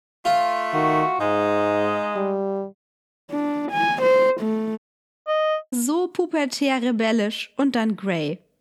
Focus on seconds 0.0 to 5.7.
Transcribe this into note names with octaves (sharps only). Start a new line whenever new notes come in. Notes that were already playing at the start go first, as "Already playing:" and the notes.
A3 F4
D#3 F#4
G#2 G#3 D#4
G3
D4
G#5
C5
A3
D#5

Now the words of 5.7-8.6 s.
so pubertär rebellisch und dann Grey.